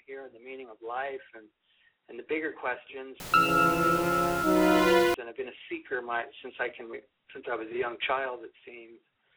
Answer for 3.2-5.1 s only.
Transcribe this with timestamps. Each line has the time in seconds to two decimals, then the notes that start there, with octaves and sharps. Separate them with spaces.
3.34 C#3 E3 F3 E6 F6
4.44 F#3 D#4 F4 B4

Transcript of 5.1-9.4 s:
And I've been a seeker my since I can since I was a young child, it seems,